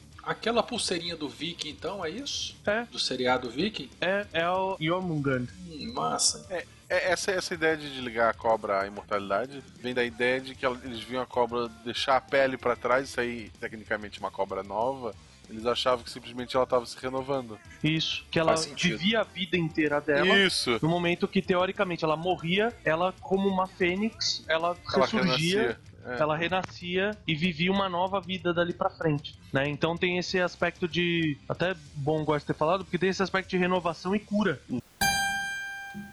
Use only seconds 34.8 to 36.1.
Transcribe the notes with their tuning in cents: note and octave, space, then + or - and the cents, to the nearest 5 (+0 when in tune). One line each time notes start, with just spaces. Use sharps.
G5 +20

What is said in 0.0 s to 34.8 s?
Aquela pulseirinha do Viking, então, é isso? É. Do seriado Viking? É, é o Jormungand. Hum, massa. É, é, essa, essa ideia de ligar a cobra à imortalidade vem da ideia de que eles viam a cobra deixar a pele pra trás, isso aí tecnicamente uma cobra nova. Eles achavam que simplesmente ela estava se renovando. Isso, que ela vivia a vida inteira dela. Isso. No momento que, teoricamente, ela morria, ela, como uma fênix, ela, Ela ressurgia, renascia, é. ela renascia e vivia uma nova vida dali pra frente. Né? Então tem esse aspecto de. Até bom gosto de ter falado, porque tem esse aspecto de renovação e cura, Uhum.